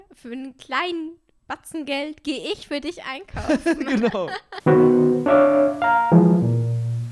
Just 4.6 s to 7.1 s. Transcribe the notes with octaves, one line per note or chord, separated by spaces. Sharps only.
D#3 B3 F#4 C5
D4 C#5 E5 F5 D6
F5 A#5
E3 F3 G#3
A#2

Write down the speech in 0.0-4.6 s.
Für einen kleinen Batzen Geld gehe ich für dich einkaufen. genau.